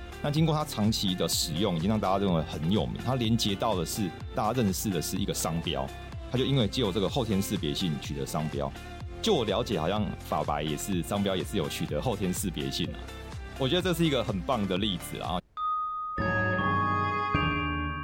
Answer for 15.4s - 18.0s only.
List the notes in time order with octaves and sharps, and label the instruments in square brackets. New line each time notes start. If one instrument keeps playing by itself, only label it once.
[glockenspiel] D#6
[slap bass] D2 G#2 [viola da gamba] F#3 C#5 [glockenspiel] G#6 A6
[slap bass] G2 B2 D#3 [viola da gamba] G#4 [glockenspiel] C#6
[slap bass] D#2 D3 D4 [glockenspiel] G6 D7 F7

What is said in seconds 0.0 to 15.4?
那经过它长期的使用，已经让大家认为很有名，它连接到的是大家认识的是一个商标。他就因为既有这个后天识别性取得商标，就我了解，好像法白也是商标也是有取得后天识别性啊。我觉得这是一个很棒的例子啊。